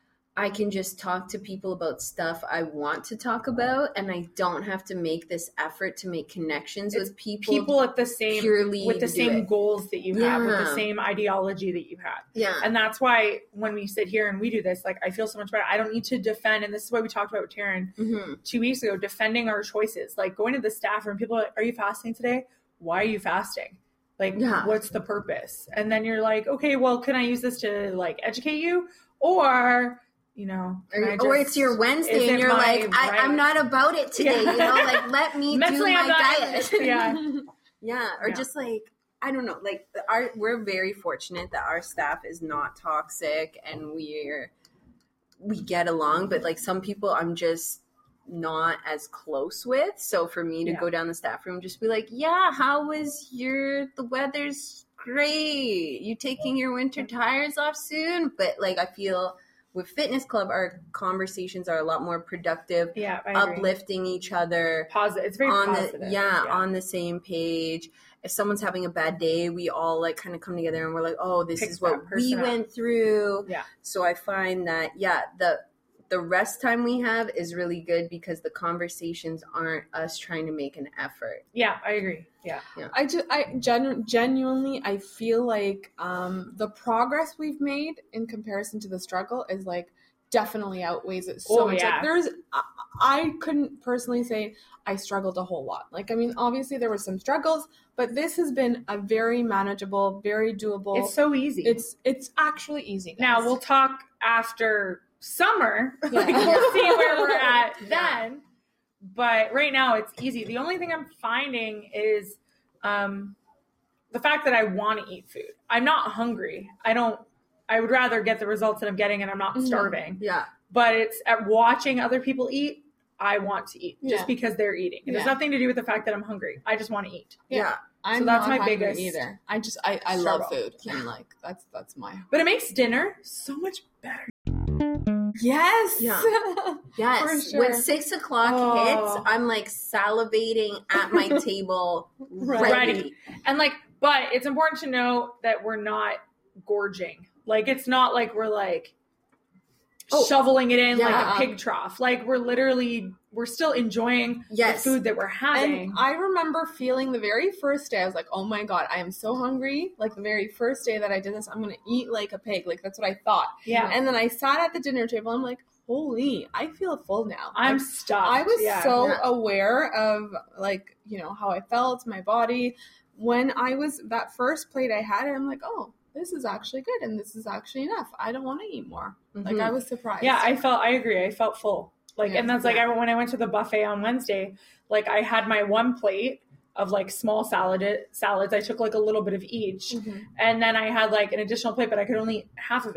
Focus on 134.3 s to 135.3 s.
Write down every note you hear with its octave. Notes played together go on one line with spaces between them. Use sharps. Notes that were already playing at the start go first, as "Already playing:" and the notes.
F1
D2
D4
E1
G#3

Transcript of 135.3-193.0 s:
yes Yeah. Yes. For sure. When six o'clock Oh. hits, I'm like salivating at my table ready. Ready. And like, but it's important to know that we're not gorging. Like, it's not like we're like Oh, shoveling it in yeah. like a pig trough. Like, we're literally, we're still enjoying Yes. the food that we're having. And I remember feeling the very first day, I was like, oh my God, I am so hungry. Like the very first day that I did this, I'm going to eat like a pig. Like that's what I thought. yeah. And then I sat at the dinner table. I'm like, holy, I feel full now. I'm Like, stuffed. I was yeah. so Yeah. aware of like, you know, how I felt, my body. When I was that first plate I had, I'm like, oh, this is actually good and this is actually enough. I don't want to eat more. Like Mhm. I was surprised. Yeah, I felt, I agree. I felt full. Like, Yeah. and that's like, I, when I went to the buffet on Wednesday, like, I had my one plate of like small salad salads. I took like a little bit of each. Mhm. and then I had like an additional plate, but I could only eat half of